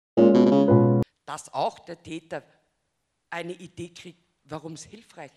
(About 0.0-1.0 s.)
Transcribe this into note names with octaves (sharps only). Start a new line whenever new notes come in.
A#2 G#3 C#4 F4
B2
B2
C#3
B2 G#3 C#4 F4 B4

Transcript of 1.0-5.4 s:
dass auch der Täter eine Idee kriegt, warum es hilfreich